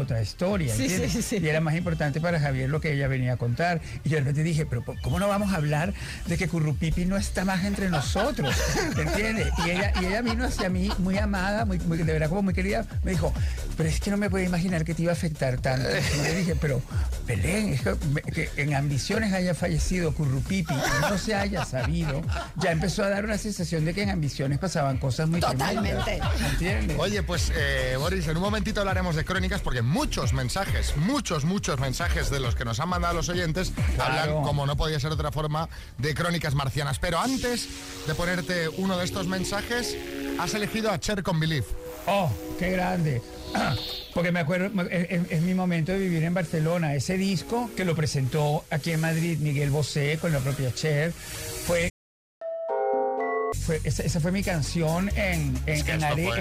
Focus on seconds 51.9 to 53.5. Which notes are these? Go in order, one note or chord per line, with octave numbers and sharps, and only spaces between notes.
E5
G#4 A#4 C5 G5 A#5
C4
A4 B4 F5 C#6 B6